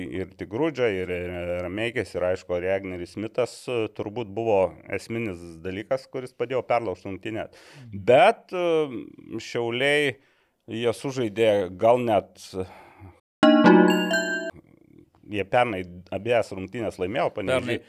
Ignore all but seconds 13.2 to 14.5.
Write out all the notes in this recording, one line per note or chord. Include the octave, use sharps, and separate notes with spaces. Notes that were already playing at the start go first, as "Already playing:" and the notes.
A#3 D4 D#4 D#5
F#3 A3 D#4 F4 F#4
G#6 F7
E5 G6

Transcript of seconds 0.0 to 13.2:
ir Tigrūdžia, ir Rameikės, ir aišku, Regneris Mitas e, turbūt buvo esminis dalykas, kuris padėjo perlaužti rungtynę. Bet e, šiauliai jie sužaidė gal net